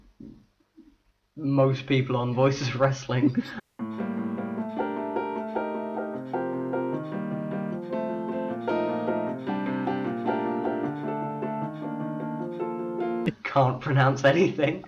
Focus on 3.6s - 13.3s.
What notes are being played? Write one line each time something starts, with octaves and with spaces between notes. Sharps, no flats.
A2
G3 A#3
A2
G3 A#3
A3
D4 G4 A#4
A3
D4 G4 A#4
A3
D#4 G4 A#4
A3
D#4 G4 A#4
C3
F3 C4 G4 A#4
C3
F3 C4 G4 A#4
D#3
G3 A#3
D#3
G3 A#3
F3
A3 C4
F3
A3 C4
A#2
F3 A3 D#4 A#4
A#2
F3 A3 D#4 A#4
C3
G3 D4 G4
C3
G3 D4 G4
A#2
A3 D4 G4 A#4
A#2
A3 D4 G4 A#4
D3
A3 D4 A4
D3
A3 D4 A4
D#3
A#3 D4
D#3
A#3 D4
F3
A#3 F4 A4
F3
A#3 F4 A4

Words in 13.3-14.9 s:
can't pronounce anything.